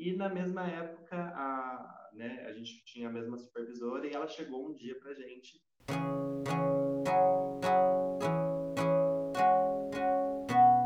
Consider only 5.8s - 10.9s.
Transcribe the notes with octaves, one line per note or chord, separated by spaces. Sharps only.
C#3 E3 C#4 G#4
C#3 E3 C#4 G#4
F#3 C#4 E4 G#4
F#3 C#4 E4 G#4
E3 C#4 E4 G#4
E3 C#4 E4 G#4
G#3 C#4 F#4
G#3 C#4 F#4
B2 B3 F#4